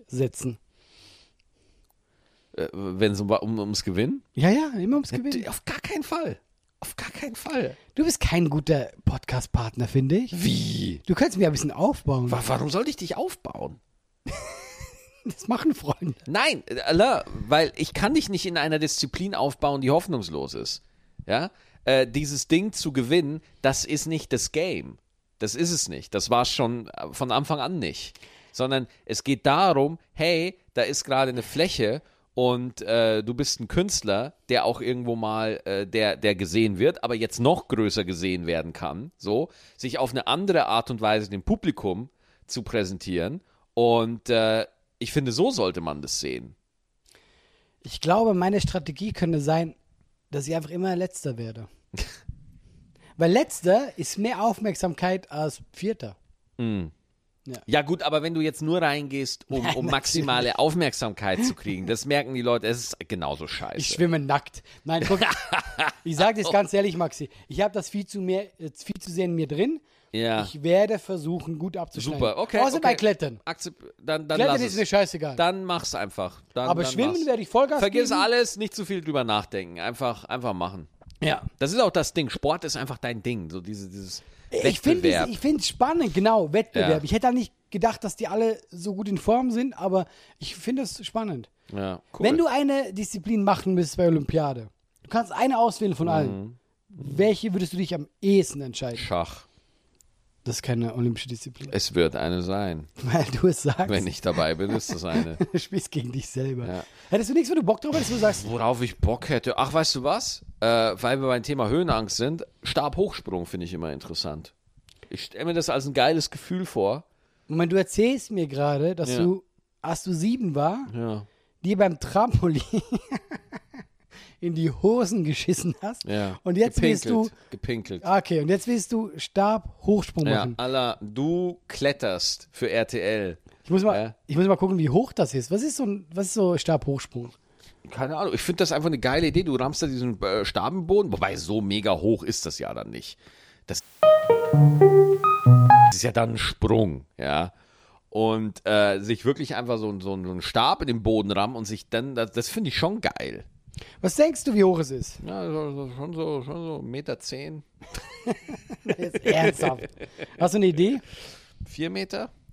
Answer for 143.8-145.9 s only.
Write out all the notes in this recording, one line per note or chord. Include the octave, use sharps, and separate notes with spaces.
D#5
A#4
D3
G4
D#6
B2
G#5